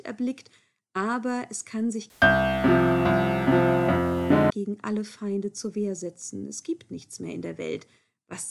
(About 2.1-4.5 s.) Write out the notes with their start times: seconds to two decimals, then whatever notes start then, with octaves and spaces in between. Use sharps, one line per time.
2.22 C2 G6
2.64 C3 F3
3.05 C2
3.47 C3 F3
3.88 F2
4.30 D3 G#3 D#4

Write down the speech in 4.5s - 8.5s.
gegen alle Feinde zur Wehr setzen. Es gibt nichts mehr in der Welt, was